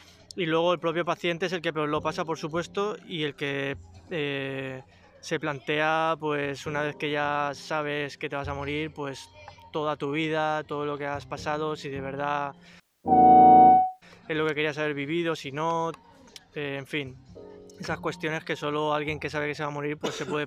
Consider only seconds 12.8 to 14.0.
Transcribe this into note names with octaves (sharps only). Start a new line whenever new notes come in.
F2 D3 F#3 A#3 D#4 F#5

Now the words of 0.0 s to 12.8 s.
Y luego el propio paciente es el que lo pasa, por supuesto, y el que eh, se plantea, pues una vez que ya sabes que te vas a morir, pues toda tu vida, todo lo que has pasado, si de verdad